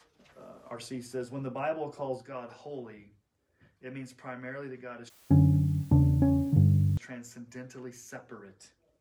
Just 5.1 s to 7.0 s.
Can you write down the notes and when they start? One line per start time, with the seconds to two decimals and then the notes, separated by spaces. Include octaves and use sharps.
5.30 F#2 D3 C#4
5.91 E2 C#3 D4
6.22 C#4
6.52 G2 D3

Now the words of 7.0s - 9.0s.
transcendentally separate.